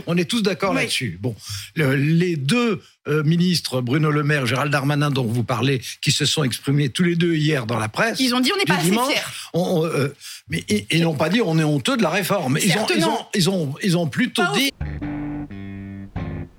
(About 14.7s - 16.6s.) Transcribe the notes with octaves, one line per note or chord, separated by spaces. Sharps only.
D2 G2
G1 G2 A#2 D4
G2
G#1 F2 D#3 F3